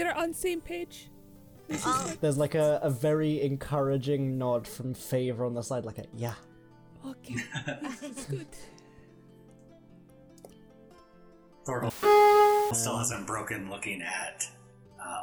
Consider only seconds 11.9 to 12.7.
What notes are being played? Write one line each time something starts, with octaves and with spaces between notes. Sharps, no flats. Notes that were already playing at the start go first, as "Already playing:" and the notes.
G#4